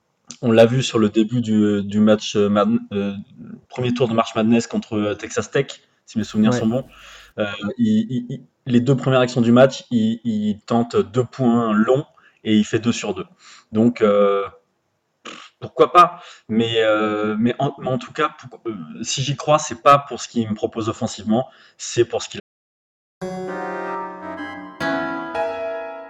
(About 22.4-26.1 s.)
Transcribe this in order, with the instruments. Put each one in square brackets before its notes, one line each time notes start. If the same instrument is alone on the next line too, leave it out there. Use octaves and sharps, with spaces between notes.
[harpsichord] F#3
[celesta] D4 C5 F#5 [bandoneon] D#4 F4 G4
[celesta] A#5 D6 E6
[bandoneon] F#2 D#4 E4
[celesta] D4 G#6 [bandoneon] B5 C6
[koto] B3 C#4 [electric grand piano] E4
[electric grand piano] A#4 E5 G#5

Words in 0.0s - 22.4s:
on l'a vu sur le début du, match, euh, euh, premier tour de March Madness contre Texas Tech, si mes souvenirs sont bons. les deux premières actions du match, il, tente deux points longs et il fait deux sur deux. Donc, pourquoi pas? Mais, mais, en, tout cas, si j'y crois, c'est pas pour ce qu'il me propose offensivement, c'est pour ce qu'il